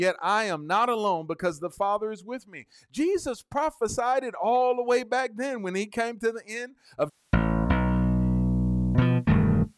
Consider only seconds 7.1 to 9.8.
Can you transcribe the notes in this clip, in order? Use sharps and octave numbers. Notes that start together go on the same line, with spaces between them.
A1
B1
B2 F3
E1 G2 D#3 A3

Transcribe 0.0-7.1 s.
Yet I am not alone because the Father is with me. Jesus prophesied it all the way back then when he came to the end of